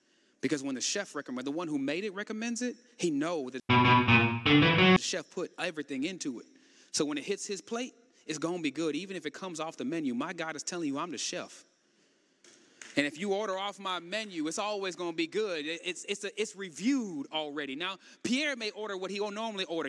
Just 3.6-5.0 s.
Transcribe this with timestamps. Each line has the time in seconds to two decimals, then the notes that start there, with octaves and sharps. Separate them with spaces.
3.70 B2
3.85 B2
4.08 A#2
4.46 D3
4.62 E3
4.78 F#3